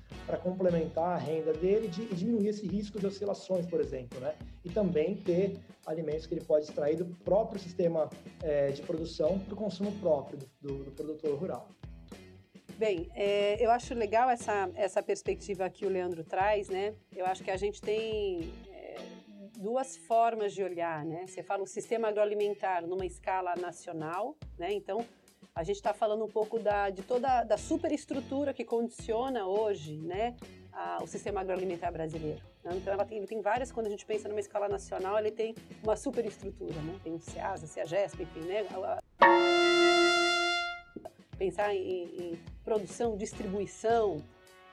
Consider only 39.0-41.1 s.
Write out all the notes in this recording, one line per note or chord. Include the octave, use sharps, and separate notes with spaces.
F4 C#5 E5 F5 A5 A#5